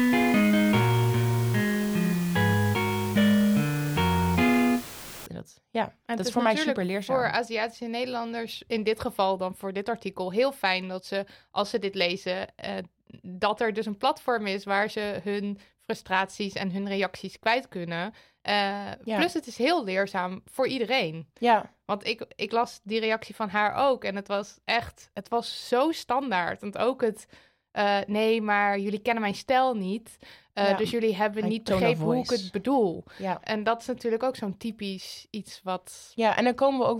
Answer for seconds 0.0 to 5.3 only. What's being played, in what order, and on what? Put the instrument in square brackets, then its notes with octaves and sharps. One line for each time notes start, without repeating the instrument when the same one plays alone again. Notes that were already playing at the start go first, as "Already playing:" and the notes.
Already playing: [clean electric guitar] B3
F4 G#4
G#3 D#4
D#4
A#2 F#4 A#4
A#2
G#3
F3
G#2 G#4 B4
G#2 F#4 A#4
G#3 A#4 D5
D3
F2 F#4 A#4
B3 F4 G#4